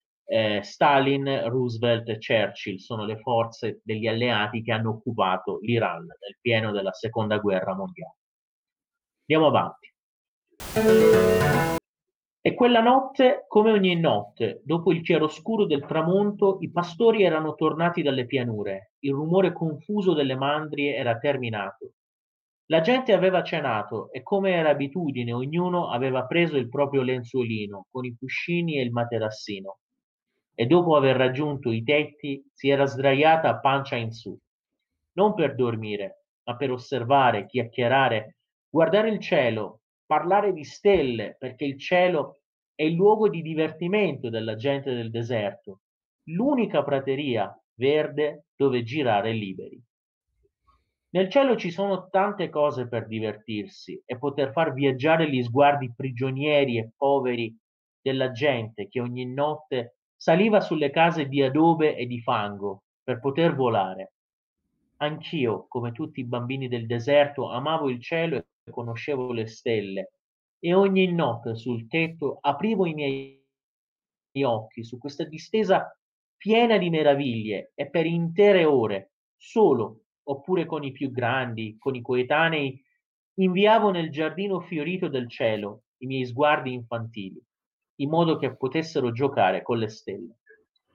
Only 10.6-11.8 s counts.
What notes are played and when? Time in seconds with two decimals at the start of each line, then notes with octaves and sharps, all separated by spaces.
10.76 A3
10.88 F#3
11.00 E3
11.13 F#2 F#3
11.41 D3
11.53 E2 E3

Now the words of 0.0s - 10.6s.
eh, Stalin, Roosevelt e Churchill sono le forze degli alleati che hanno occupato l'Iran nel pieno della seconda guerra mondiale. Andiamo avanti.